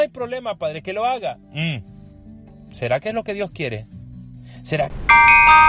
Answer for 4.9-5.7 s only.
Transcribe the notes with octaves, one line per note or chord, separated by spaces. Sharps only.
A#5 D6 G6 C7 D7
C#7 D#7
A#5 D#6 G6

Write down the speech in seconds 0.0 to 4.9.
hay problema, Padre, que lo haga. Mm. ¿Será que es lo que Dios quiere? ¿Será